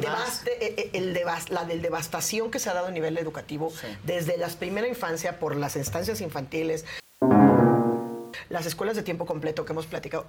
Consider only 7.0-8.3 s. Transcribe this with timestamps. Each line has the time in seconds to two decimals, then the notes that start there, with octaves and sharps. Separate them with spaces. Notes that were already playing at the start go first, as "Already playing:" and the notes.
7.22 C3
7.31 G#2
7.40 C#3
7.48 B2
7.57 A#2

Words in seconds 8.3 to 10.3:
las escuelas de tiempo completo que hemos platicado.